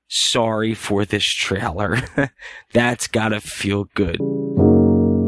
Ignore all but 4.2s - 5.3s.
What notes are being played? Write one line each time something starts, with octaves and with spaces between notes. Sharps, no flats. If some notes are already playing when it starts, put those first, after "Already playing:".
Already playing: C#3 E3 G3
F#2 C#3 F#3 A#3 D#4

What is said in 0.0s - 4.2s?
Sorry for this trailer. That's gotta feel good.